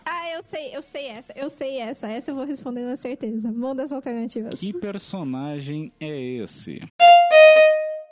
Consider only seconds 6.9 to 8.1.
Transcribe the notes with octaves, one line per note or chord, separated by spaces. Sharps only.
F5
D#5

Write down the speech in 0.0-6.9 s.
Ah, eu sei, eu sei essa, eu sei essa. Essa eu vou responder na certeza. Manda as alternativas. Que personagem é esse?